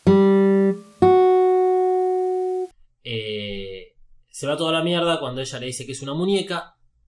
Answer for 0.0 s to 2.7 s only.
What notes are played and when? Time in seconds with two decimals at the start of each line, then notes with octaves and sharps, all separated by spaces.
0.07 G3
1.02 F#4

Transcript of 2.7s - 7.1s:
Eh, se va toda la mierda cuando ella le dice que es una muñeca.